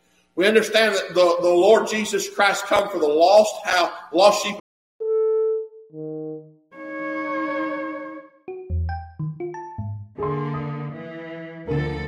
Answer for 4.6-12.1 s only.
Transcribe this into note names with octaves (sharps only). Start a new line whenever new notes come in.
A4
D#3
D#4 C#5
F#4
E2
G5
D#3
F4
A5
G#2
D3 A#3 G#4 C6
D#6
E3
D2 D3 F3 A4 A#4